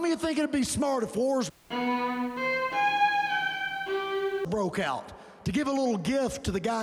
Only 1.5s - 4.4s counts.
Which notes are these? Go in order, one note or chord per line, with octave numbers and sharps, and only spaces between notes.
B3
C5
G#5
G5
G4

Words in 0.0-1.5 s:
many of you think it'd be smart if wars